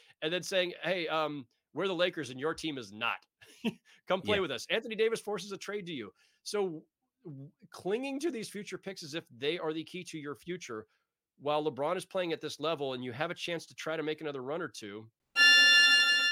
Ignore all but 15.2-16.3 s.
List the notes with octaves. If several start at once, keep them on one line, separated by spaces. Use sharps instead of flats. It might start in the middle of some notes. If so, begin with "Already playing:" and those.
F6 A6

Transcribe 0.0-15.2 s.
and then saying, "Hey, um, we're the Lakers, and your team is not. Come play Yeah. with us." Anthony Davis forces a trade to you, so w- clinging to these future picks as if they are the key to your future while LeBron is playing at this level and you have a chance to try to make another run or two.